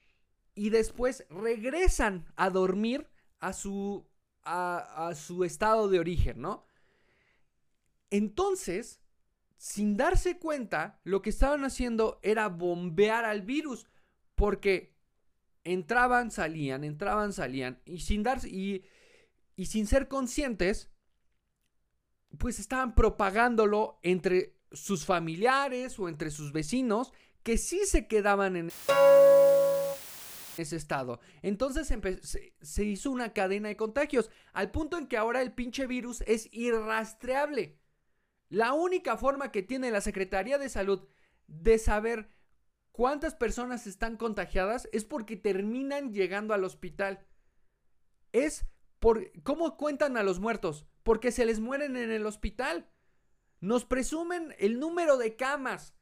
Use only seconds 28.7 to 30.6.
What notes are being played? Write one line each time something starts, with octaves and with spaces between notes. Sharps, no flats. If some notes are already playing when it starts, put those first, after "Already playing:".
E3 C#4 C#5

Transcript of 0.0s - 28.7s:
y después regresan a dormir a su, a, su estado de origen, ¿no? Entonces, sin darse cuenta, lo que estaban haciendo era bombear al virus, porque entraban, salían, entraban, salían, y sin darse, y, y sin ser conscientes, pues estaban propagándolo entre sus familiares o entre sus vecinos que sí se quedaban en